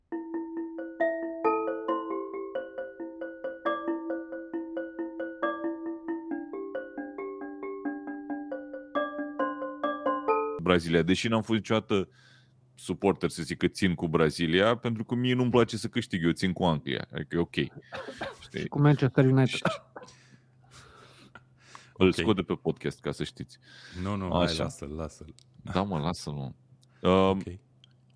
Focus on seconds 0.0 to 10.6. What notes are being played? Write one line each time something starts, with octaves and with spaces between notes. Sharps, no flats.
E4
E4
E4
C5
E4 E5
E4
E4 A4 A5
C5
E4 C5 C6
G4
G4
C5
C5
E4
C5
C5
E4 D5 D6
E4
C5
C5
E4
C5
E4
C5
E4 D5 D6
E4
E4
E4
D4
G4
C5
D4
G4
D4
G4
D4
D4
D4
C5
C5
D4 D5 D6
D4
D4 C5 C6
C5
D4 D5 D6
D4 C5 C6
A4 C5 A5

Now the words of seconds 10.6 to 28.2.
Brazilia, deși n-am fost niciodată suporter să zic că țin cu Brazilia, pentru că mie nu-mi place să câștig, eu țin cu Anglia, adică e ok. Știi? Și cu Manchester United. Îl okay. scot de pe podcast, ca să știți. Nu, nu, Așa. hai, lasă-l, lasă-l. Da, mă, lasă-l, mă. Uh, okay.